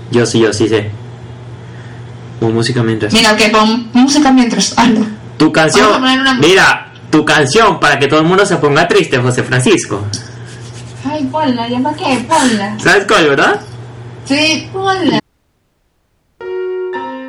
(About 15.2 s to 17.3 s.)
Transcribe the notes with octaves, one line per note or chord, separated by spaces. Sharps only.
F#4 A#4
C4 A#5 A6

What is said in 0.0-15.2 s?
Yo sí, yo sí sé. Pon música mientras. Mira, que pon música mientras. Tu Vamos a canción. poner una- Mira, tu canción para que todo el mundo se ponga triste, José Francisco. Ay, ponla, ¿ya para qué? Ponla. ¿Sabes cuál, verdad? Sí, ponla.